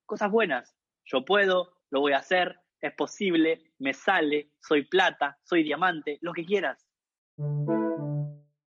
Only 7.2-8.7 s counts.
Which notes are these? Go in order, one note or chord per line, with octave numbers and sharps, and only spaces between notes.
D3
A3 E4 B4
D3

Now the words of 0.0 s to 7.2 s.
Cosas buenas. Yo puedo, lo voy a hacer, es posible, me sale, soy plata, soy diamante, lo que quieras.